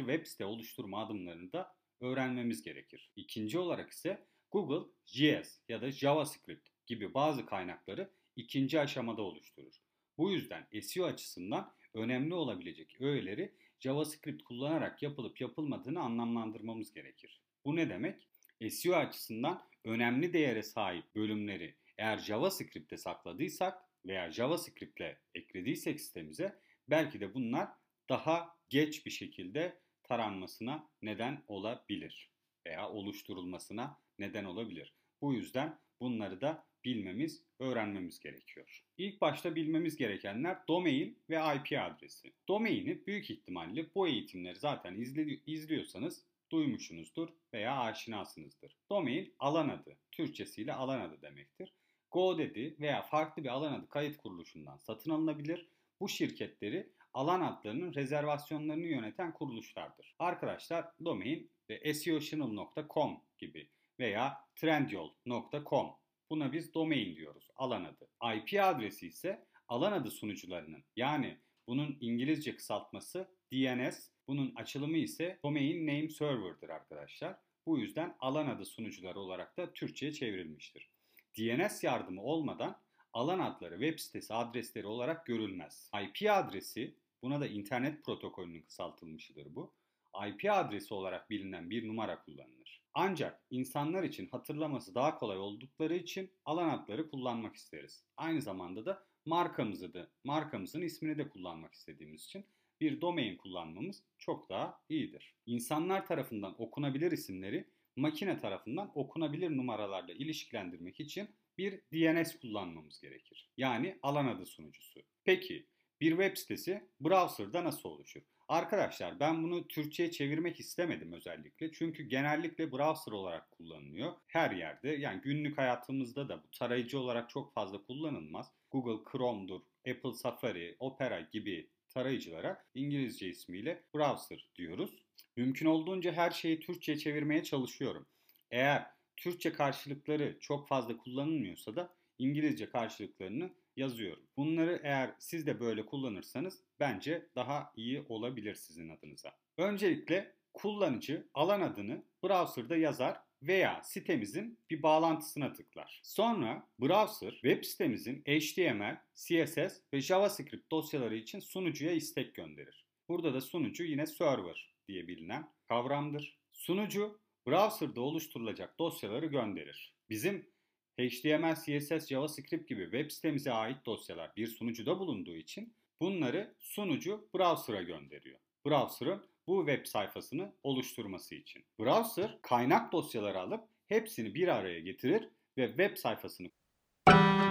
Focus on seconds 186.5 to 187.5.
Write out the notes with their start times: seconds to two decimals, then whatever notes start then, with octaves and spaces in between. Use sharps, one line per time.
187.07 E2 G3 F#5 G5 E6 F#6